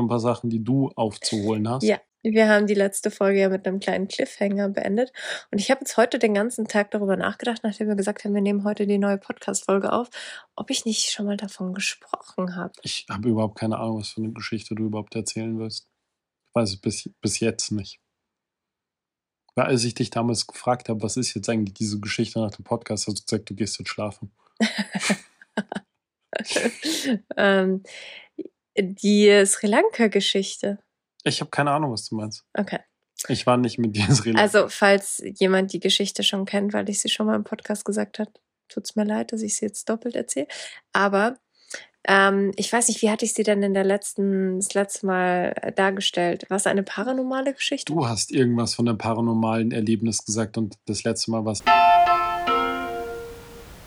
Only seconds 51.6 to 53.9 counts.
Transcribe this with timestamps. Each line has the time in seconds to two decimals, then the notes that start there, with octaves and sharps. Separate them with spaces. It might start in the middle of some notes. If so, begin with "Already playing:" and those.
51.67 F4 A4
52.06 F4 A4
52.47 C4 A#4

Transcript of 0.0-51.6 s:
ein paar Sachen, die du aufzuholen hast. Ja, wir haben die letzte Folge ja mit einem kleinen Cliffhanger beendet. Und ich habe jetzt heute den ganzen Tag darüber nachgedacht, nachdem wir gesagt haben, wir nehmen heute die neue Podcast-Folge auf, ob ich nicht schon mal davon gesprochen habe. Ich habe überhaupt keine Ahnung, was für eine Geschichte du überhaupt erzählen willst. Ich weiß es bis, bis jetzt nicht. Weil als ich dich damals gefragt habe, was ist jetzt eigentlich diese Geschichte nach dem Podcast, hast du gesagt, du gehst jetzt schlafen. ähm, die Sri Lanka-Geschichte. Ich habe keine Ahnung, was du meinst. Okay. Ich war nicht mit dir in Sri Lanka. Also, falls jemand die Geschichte schon kennt, weil ich sie schon mal im Podcast gesagt habe, tut es mir leid, dass ich sie jetzt doppelt erzähle. Aber ähm, ich weiß nicht, wie hatte ich sie denn in der letzten, das letzte Mal dargestellt? War es eine paranormale Geschichte? Du hast irgendwas von einem paranormalen Erlebnis gesagt und das letzte Mal war es